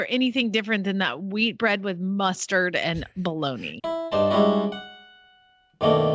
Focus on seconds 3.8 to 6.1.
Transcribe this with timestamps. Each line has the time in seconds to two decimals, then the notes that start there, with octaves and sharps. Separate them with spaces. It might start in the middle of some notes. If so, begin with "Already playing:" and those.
3.84 E4
4.12 G2 D4 D#4 C5 A5
4.31 G3 G#3 C#4 D4 E4 F#4
4.72 F#5
5.81 F#2 B2 D#3 A3 A#3 D4